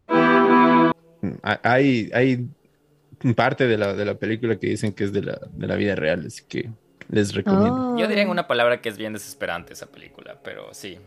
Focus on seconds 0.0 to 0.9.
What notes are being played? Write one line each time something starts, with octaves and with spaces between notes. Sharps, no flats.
E3 B3 E4 G4
E3 B3 E4